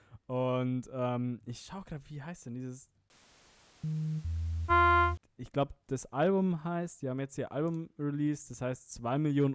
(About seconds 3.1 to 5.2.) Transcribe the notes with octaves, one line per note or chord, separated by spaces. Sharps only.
D#3
E2
E2 F4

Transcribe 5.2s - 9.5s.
Ich glaube, das Album heißt, die haben jetzt ihr Album released, das heißt 2 Millionen